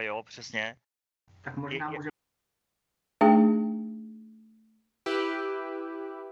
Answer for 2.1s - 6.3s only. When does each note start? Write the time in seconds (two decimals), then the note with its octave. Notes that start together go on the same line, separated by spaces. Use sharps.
3.21 A3 D4 D#4 G#4 G5
5.06 E4 G4 B4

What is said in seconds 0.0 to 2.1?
jo, přesně. Tak možná je, může